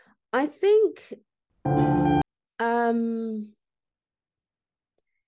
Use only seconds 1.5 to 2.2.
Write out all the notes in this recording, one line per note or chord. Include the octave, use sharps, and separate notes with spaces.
D2 D3 F3 G5
G5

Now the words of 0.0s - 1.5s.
I think